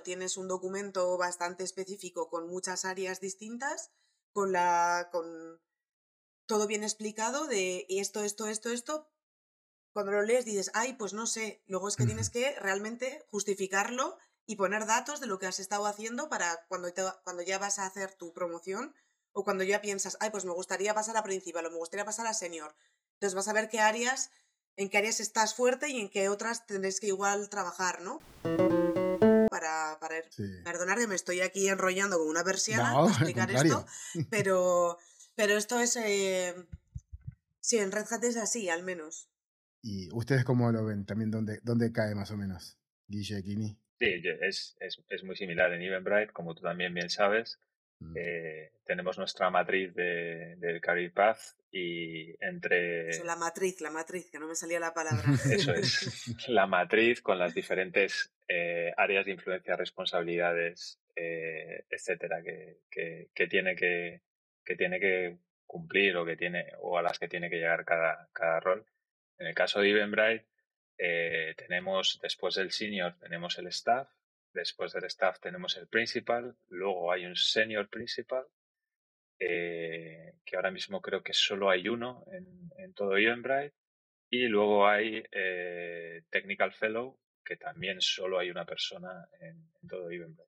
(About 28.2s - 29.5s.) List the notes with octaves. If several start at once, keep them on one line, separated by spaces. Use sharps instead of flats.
E3
F#3
F3
F#3
A3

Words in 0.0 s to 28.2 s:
Tienes un documento bastante específico con muchas áreas distintas, con la. con todo bien explicado de esto, esto, esto, esto. Cuando lo lees dices, ay, pues no sé. Luego es que tienes que realmente justificarlo y poner datos de lo que has estado haciendo para cuando, cuando ya vas a hacer tu promoción o cuando ya piensas, ay, pues me gustaría pasar a principal o me gustaría pasar a senior. Entonces vas a ver qué áreas, en qué áreas estás fuerte y en qué otras tendréis que igual trabajar, ¿no?